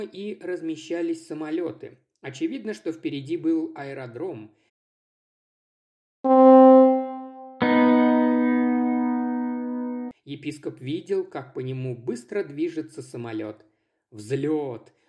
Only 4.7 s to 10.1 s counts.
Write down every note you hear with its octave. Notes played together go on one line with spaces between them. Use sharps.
C4
B3 D#4